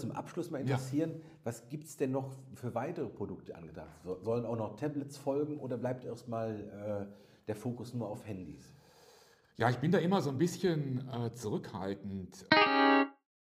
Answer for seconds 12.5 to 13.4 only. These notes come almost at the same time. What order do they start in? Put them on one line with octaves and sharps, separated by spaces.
D#4 G#4 G4 C#4